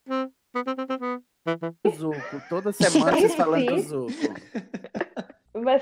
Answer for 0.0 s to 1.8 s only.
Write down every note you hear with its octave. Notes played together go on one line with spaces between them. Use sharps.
C4
B3
C4
C4
C4
B3
E3
E3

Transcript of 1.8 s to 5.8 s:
o Zuko. Toda semana vocês falando do Zuko. Mas